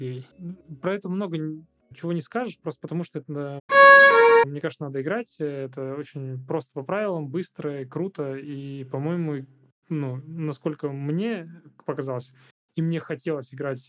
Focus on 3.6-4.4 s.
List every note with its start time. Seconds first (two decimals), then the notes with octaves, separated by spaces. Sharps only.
3.72 C#5
4.13 A#4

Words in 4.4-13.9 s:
мне кажется, надо играть. Это очень просто по правилам, быстро и круто. И, по-моему, ну, насколько мне показалось, и мне хотелось играть